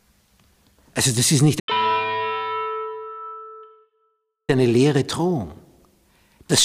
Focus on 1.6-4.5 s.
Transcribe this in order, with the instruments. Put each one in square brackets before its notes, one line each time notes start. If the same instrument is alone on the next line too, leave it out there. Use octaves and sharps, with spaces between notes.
[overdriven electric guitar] A4 B5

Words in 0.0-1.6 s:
Also das ist nicht